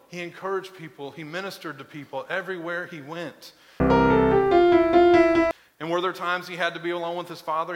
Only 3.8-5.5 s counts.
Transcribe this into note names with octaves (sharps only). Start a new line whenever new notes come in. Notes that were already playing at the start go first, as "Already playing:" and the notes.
Already playing: C2 C3 E3
A#4
A4
G4
F4
E4
F4
E4
E4